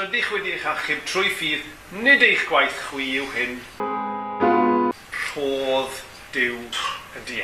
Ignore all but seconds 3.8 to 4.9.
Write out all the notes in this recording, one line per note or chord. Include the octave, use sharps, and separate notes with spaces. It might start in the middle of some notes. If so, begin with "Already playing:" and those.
Already playing: G#3 C4 G#4 B4
G#3 B3 F4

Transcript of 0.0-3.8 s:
ydych wedi eich achub trwy ffydd, nid eich gwaith chwi yw hyn,